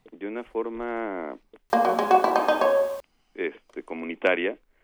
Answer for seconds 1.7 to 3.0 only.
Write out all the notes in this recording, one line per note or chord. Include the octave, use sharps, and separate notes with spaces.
A#3
F#3
G#3
F#4
E4
D#4
D#4
C#5